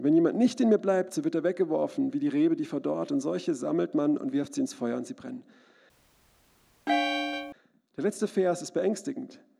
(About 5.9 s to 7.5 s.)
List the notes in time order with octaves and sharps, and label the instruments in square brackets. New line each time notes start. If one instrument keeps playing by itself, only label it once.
[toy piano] D4 F5 [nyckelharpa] C#5 G5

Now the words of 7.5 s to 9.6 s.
Der letzte Vers ist beängstigend.